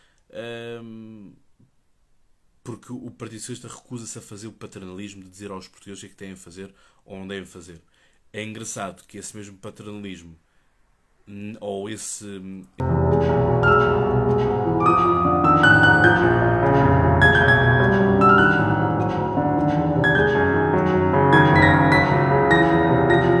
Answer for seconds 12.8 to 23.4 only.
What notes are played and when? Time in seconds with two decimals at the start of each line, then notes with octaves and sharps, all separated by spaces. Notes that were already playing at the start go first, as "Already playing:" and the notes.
Already playing: F1 C3
12.89 E2
13.09 G#3
13.29 B1
13.48 B2
13.63 F6
13.68 G#3 E6
13.87 C2
14.07 B2
14.26 G#3
14.47 G#2
14.65 E3
14.80 D6
14.86 F3 D#6
15.05 F2
15.25 D3
15.44 D#3 E6
15.63 A1 F#6
15.83 G#2 F#6
16.04 F3 G6
16.23 A#1
16.42 A#2
16.63 C#3
16.82 F1
17.01 D#2
17.21 G#3 G#6
17.35 G6
17.41 B1
17.48 G#6
17.60 B2
17.80 G3
17.99 F#2
18.19 D3 E6
18.29 F6
18.38 D#3 F#6
18.59 A1
18.78 G#2
18.97 F#3
19.17 D2
19.37 D3
19.57 D#3
19.76 E2
19.95 C3
20.04 G#6
20.15 G#3 G6
20.35 F#2
20.54 D#3
20.74 F#3
20.94 F#2
21.13 C#3
21.33 D#3 G#6
21.52 F#1 B6
21.62 A#6
21.72 F#2
21.92 F#3 B6
22.11 C#2
22.31 C#3
22.50 E3 A#6
22.71 E2
22.90 C3
23.09 F3 A#6